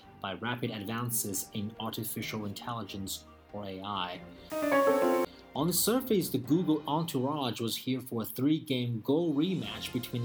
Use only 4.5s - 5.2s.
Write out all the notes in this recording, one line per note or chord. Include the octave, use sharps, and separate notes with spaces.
D#4
D4
C#4 C#5
C4 A4
C4 F4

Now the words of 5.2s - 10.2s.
On the surface, the Google entourage was here for a three game Go rematch between